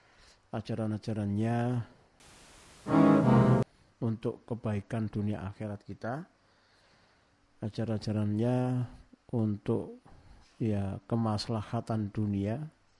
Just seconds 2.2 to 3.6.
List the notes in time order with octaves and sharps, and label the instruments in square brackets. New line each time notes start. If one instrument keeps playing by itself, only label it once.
[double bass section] G#1 D#3 E3 G#3 C#4
B1 F2 C3 E3 G#3 A#3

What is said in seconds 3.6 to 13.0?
untuk kebaikan dunia akhirat kita. Ajaran-ajarannya untuk ya kemaslahatan dunia